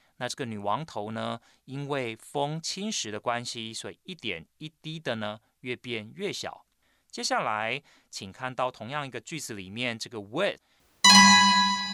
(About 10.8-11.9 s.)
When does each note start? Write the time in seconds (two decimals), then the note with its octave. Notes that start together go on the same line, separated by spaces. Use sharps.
11.05 B5
11.10 G#5
11.15 B5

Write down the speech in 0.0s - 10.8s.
那这个女王头呢，因为风侵蚀的关系，所以一点一滴的呢，越变越小。接下来，请看到同样一个句子里面这个 with